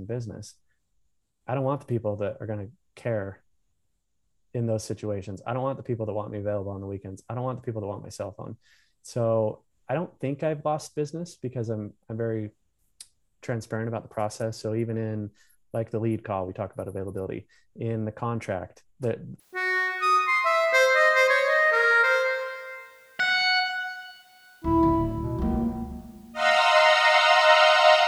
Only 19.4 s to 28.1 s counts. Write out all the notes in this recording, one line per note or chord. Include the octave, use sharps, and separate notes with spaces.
F#4
D#6
C6
E5
C5
D#5
C5
C#5
D#5
A#4
C5
F#5
D1 E4
D1 D3
B2
C#2 F#3 A#3
D#5 F5 F#5 A#5 C6 E6